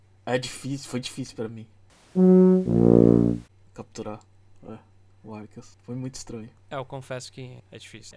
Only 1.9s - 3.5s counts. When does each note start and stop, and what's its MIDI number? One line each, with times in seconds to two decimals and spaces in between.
2.16 2.58 54
2.66 3.30 34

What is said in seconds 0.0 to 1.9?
É difícil, foi difícil pra mim